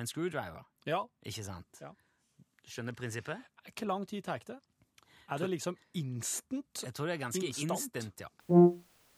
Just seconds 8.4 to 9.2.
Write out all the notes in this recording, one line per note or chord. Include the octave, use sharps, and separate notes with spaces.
F3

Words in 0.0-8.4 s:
om en screwdriver. Ja. Ikke sant? ja. Skjønner prinsippet? Hvor lang tid tar det? Er det liksom instant? Jeg tror det er ganske Instant? instant, ja.